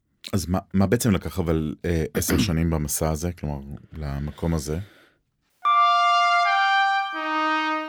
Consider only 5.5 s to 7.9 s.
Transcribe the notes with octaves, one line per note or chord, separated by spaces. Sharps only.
F5 D6
G5
D#4